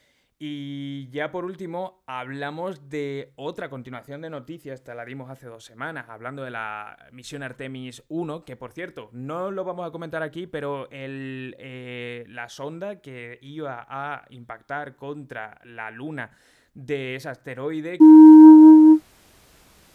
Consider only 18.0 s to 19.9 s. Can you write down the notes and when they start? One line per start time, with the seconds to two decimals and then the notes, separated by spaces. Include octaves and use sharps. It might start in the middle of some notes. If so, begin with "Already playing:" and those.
Already playing: D#4